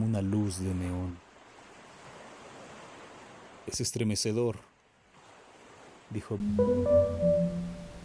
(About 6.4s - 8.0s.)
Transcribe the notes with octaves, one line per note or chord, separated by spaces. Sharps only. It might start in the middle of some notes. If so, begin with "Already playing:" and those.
Already playing: G#3
F#2
B4
B3
F2 D5
F2
F3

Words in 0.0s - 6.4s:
una luz de neón. Es estremecedor, dijo